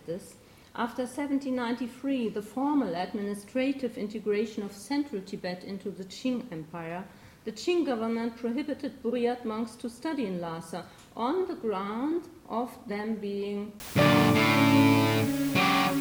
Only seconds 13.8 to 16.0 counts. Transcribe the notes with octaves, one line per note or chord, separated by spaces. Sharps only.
F#2 A#2 D3 D5
A2 C#4
F#3 G4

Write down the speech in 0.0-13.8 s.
this. After 1793, the formal administrative integration of central Tibet into the Qing Empire, the Qing government prohibited Buryat monks to study in Lhasa on the ground of them being